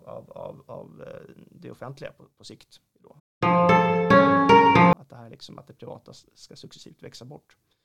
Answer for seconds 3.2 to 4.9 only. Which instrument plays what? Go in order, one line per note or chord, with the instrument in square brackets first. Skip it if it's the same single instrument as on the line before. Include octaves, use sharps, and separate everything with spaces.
[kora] F3
A4
C#4
A#4
F3